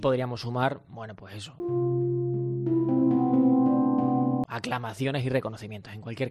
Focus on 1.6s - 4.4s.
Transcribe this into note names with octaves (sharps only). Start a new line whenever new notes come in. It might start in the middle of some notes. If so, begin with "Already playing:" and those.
Already playing: F4
C3
C3
G#3
G#3 E4
C4
B2
B3
A3 C4
A3 D4
C3 B3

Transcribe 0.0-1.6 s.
podríamos sumar, bueno, pues eso,